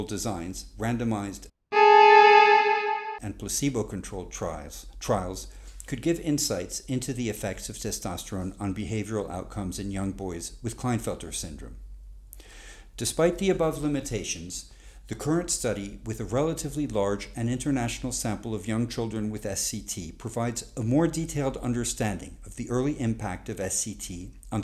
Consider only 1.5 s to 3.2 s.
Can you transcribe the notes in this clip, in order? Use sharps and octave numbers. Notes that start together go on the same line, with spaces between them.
G#4 A4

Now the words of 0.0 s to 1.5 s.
designs, randomized